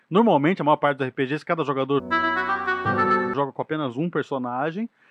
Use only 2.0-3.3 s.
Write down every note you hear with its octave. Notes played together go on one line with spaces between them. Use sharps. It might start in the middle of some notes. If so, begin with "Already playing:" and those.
Already playing: F#2 F#3 B3
E4
E4
F#4
G4
F#4
B2 G3 C4 G4
A4
A4